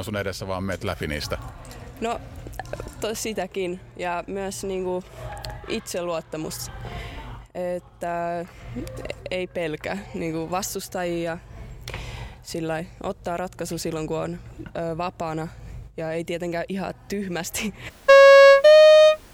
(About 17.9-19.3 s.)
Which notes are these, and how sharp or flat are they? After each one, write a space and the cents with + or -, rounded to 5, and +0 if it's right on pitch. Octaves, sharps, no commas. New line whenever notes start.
C#5 -10
D#5 -15